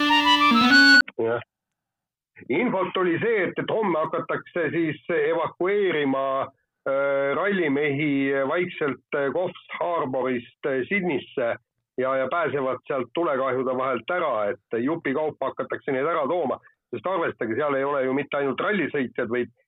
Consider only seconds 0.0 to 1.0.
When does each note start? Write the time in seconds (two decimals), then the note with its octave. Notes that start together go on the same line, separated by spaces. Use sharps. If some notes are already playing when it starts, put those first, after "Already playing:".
Already playing: D4
0.09 A#5
0.24 B5
0.39 D6
0.51 A#3 E6
0.61 B3
0.70 C#4 F#6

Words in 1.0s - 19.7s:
jah, infot tuli see, et, et homme hakatakse siis evakueerima äh, rallimehi vaikselt äh, Coffs Harborist äh, Sydneysse ja, ja pääsevad sealt tulekahjude vahelt ära, et jupikaupa hakatakse neid ära tooma, sest arvestage, seal ei ole ju mitte ainult rallisõitjad, vaid